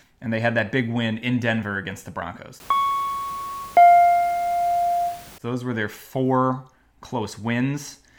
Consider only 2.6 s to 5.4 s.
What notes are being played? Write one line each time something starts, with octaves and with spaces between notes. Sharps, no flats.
C#6
F5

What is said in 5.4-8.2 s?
Those were their four close wins.